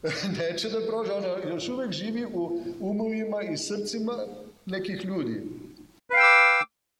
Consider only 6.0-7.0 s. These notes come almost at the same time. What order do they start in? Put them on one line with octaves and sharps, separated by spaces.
B4 F5 G5 E6 D6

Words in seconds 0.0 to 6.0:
neće da prođe. Ona još uvek živi u umovima i srcima nekih ljudi.